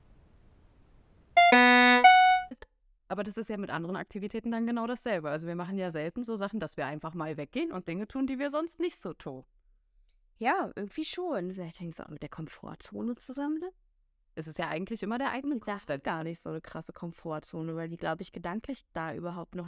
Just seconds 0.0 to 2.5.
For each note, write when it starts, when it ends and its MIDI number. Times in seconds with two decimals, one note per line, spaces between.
1.37 1.50 77
1.52 1.97 59
2.04 2.37 78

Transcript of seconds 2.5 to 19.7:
Aber das ist ja mit anderen Aktivitäten dann genau dasselbe. Also wir machen ja selten so Sachen, dass wir einfach mal weggehen und Dinge tun, die wir sonst nicht so tun. Ja, irgendwie schon. Vielleicht hängt es auch mit der Komfortzone zusammen. Ne? Es ist ja eigentlich immer der eigene Kopf. Ich gar nicht so eine krasse Komfortzone, weil die, glaube ich, gedanklich da überhaupt noch